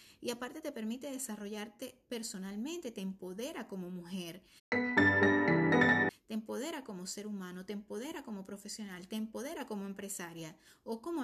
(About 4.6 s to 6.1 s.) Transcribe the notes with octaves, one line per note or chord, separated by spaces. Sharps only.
B3 B6
G2 A6
G3 A#6
E3 B6
B3 A#6
A6
A#6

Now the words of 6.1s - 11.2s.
te empodera como ser humano, te empodera como profesional, te empodera como empresaria o como